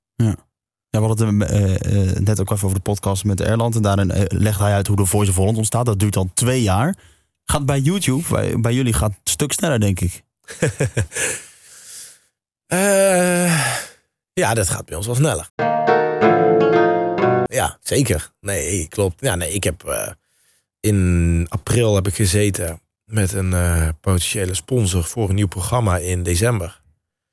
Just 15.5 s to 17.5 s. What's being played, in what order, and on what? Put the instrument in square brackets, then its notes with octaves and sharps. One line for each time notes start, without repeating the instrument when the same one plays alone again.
[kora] D#3 A#3
D#4 F#4 A4 A#4
A2 D3 E3 F3
C#4
F3 D#4
G2 B2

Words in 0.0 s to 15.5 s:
Ja, we hadden het eh, eh, net ook even over de podcast met Erland. En daarin eh, legt hij uit hoe de Voice of Holland ontstaat. Dat duurt dan twee jaar. Gaat bij YouTube, bij, bij jullie gaat het een stuk sneller, denk ik. Ja, dat gaat bij ons wel sneller.